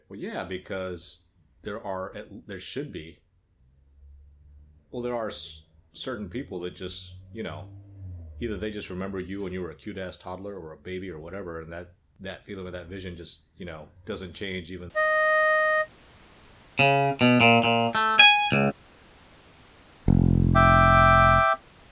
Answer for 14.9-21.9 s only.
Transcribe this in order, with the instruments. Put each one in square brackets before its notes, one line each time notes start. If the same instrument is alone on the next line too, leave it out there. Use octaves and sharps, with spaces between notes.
[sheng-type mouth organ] D#5
[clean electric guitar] C#3
B2
A#2
A#2
A3
G#5
C#2
[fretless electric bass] F1
[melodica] E5 G5 D6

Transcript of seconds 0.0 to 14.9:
Well, yeah, because there are there should be. Well, there are s- certain people that just you know, either they just remember you when you were a cute ass toddler or a baby or whatever, and that that feeling or that vision just you know doesn't change even